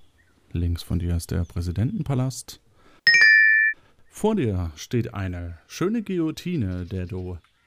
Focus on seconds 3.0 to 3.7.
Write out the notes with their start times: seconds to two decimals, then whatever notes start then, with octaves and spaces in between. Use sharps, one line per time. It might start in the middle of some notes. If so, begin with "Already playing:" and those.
3.07 A#6
3.14 D7
3.21 A6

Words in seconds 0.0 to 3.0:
Links von dir ist der Präsidentenpalast.